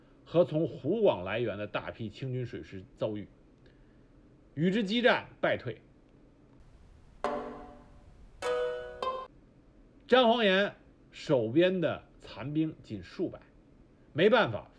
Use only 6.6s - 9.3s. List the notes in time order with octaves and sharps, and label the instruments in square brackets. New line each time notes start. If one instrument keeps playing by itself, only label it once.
[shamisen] D3 B3
[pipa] F#3 B4 D#5
[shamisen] C5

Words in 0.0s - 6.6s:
和从湖广来源的大批清军水师遭遇，与之激战败退。